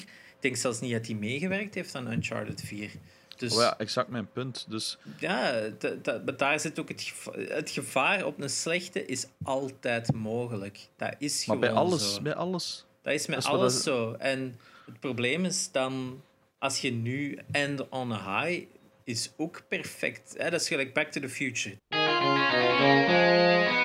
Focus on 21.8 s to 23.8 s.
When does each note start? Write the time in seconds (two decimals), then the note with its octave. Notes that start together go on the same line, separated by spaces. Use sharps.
21.93 D#3 G#4
22.08 F4
22.21 C#3 F4
22.36 C#4
22.50 B2 D#4
22.60 F4
22.69 C#4
22.79 C#3 A#3
23.08 F3 G#3
23.66 B3